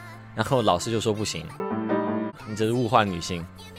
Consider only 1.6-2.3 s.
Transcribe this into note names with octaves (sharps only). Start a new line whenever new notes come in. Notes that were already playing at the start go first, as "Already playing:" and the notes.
Already playing: G3 A4
A2
G3 D#4
A2